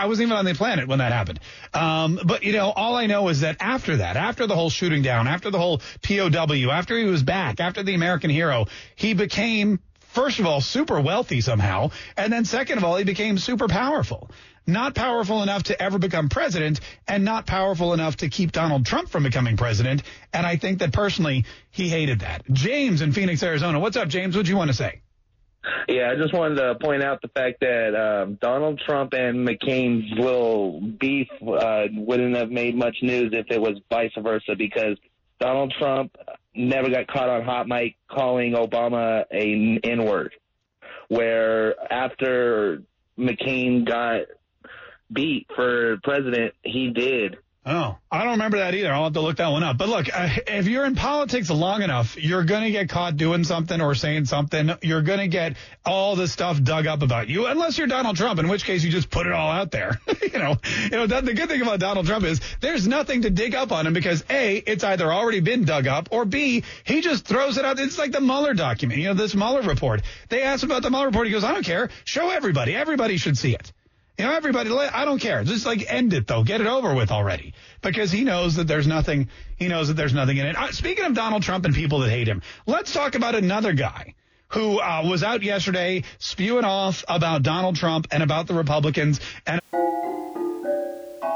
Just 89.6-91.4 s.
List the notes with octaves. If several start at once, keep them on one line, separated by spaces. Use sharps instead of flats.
E4 F4 C5 F5 G#5
D#4 F#4 F#5
D#4 F4 A4
C#4 C#5 D5
C#4 E5 G#5 A#5 B5 C#6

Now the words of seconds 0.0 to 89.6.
I wasn't even on the planet when that happened. Um, but you know, all I know is that after that, after the whole shooting down, after the whole POW, after he was back, after the American hero, he became first of all super wealthy somehow, and then second of all, he became super powerful not powerful enough to ever become president and not powerful enough to keep Donald Trump from becoming president. And I think that personally, he hated that. James in Phoenix, Arizona. What's up, James? What do you want to say? Yeah, I just wanted to point out the fact that um, Donald Trump and McCain's little beef uh, wouldn't have made much news if it was vice versa because Donald Trump never got caught on hot mic calling Obama a N word. Where after McCain got beat for president, he did. Oh, I don't remember that either. I'll have to look that one up. But look, uh, if you're in politics long enough, you're going to get caught doing something or saying something. You're going to get all the stuff dug up about you, unless you're Donald Trump, in which case you just put it all out there. you know, you know, the good thing about Donald Trump is there's nothing to dig up on him because A, it's either already been dug up or B, he just throws it out. It's like the Mueller document, you know, this Mueller report. They asked about the Mueller report. He goes, I don't care. Show everybody. Everybody should see it. You know, everybody, I don't care. Just like end it though. Get it over with already. Because he knows that there's nothing, he knows that there's nothing in it. Uh, speaking of Donald Trump and people that hate him, let's talk about another guy who uh, was out yesterday spewing off about Donald Trump and about the Republicans and